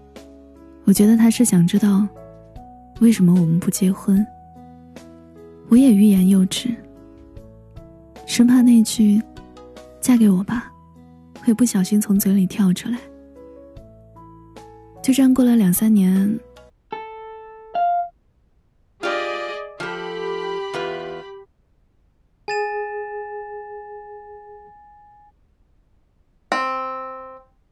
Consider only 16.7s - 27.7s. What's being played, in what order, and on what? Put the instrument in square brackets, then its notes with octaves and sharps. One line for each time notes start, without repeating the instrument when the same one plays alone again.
[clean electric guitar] A4
F5
[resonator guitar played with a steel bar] F4 G4 [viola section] G#4 D5 D#5
[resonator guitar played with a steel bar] F3 A4 [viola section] G4 B5
[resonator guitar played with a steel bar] E2 F4 B4
[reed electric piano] G#4 [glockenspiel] G#5 A6 E7
[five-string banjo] C4